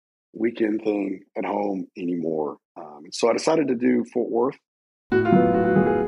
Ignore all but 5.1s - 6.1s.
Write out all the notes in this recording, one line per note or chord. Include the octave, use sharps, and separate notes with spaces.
A2 F#4
F4
F#3 B3
A2 F#4
F#4
F#3 B3 G#4
G#4